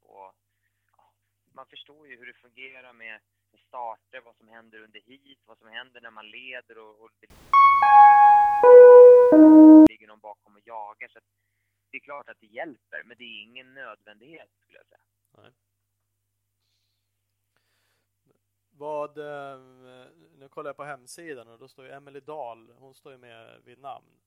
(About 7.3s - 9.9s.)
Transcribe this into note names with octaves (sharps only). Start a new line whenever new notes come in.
C#6
G#5
B4
D#4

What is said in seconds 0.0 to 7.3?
Och, ja, man förstår ju hur det fungerar med starter, vad som händer under hit, vad som händer när man leder och, och det